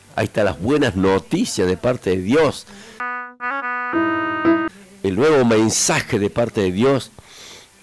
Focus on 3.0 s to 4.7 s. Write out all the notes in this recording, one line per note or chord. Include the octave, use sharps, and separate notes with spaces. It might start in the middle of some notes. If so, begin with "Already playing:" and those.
Already playing: B3
B3
C#4
B3
D#4 E4
E4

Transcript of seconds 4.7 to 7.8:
El nuevo mensaje de parte de Dios